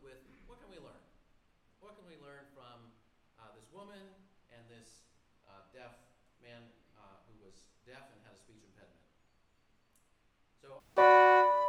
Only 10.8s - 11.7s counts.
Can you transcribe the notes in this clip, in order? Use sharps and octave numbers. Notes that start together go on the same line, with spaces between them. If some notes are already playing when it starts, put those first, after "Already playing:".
F#4 D5 B5